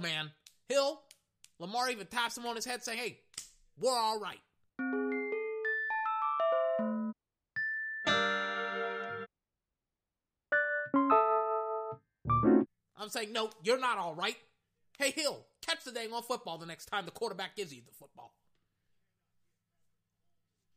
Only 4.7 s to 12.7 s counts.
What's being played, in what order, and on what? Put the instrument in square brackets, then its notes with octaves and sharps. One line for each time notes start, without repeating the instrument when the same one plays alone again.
[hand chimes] C4
G#4
C7
A4
A6
A5
E6
D6
E5
C5
A3
[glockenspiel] A6
[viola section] G3 A#4 F5 [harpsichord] D4 [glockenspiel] E6 G6 A6
[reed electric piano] D5 F#6 A6
C#4 C6
A4 E5 A5 D#6 E6
D2 A#2 D6
A3 C4 C#4 D#4 F4 F#4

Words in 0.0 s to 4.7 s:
man. Hill, Lamar even taps him on his head saying, hey, we're all right.